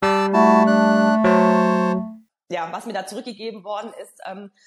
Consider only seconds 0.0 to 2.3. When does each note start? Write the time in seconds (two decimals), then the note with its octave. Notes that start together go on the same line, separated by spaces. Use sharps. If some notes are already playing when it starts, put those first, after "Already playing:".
0.03 G3 D5 A5 E6
0.33 A3 E4 F#4 A5
0.67 D4 F#6
1.24 F#3 C5 C#5 A5